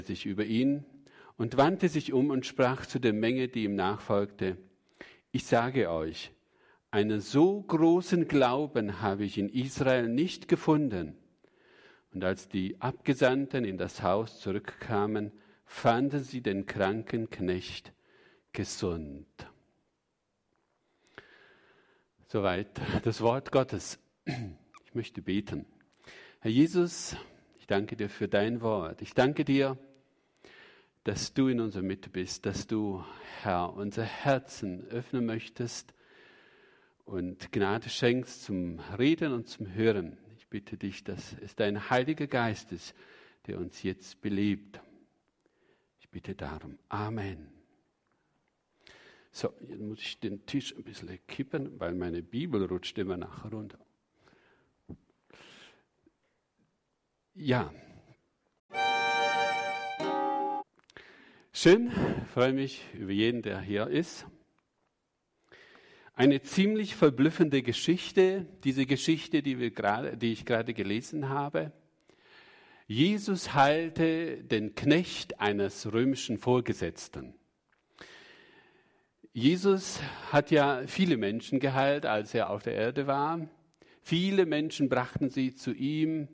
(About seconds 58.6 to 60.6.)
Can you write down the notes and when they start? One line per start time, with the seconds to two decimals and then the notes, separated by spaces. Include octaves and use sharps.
58.75 A#4 D5 G5
60.00 C#4 D#4 G4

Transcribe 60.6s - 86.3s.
schön, freue mich über jeden, der hier ist. Eine ziemlich verblüffende Geschichte, diese Geschichte, die, wir grade, die ich gerade gelesen habe. Jesus heilte den Knecht eines römischen Vorgesetzten. Jesus hat ja viele Menschen geheilt, als er auf der Erde war. Viele Menschen brachten sie zu ihm,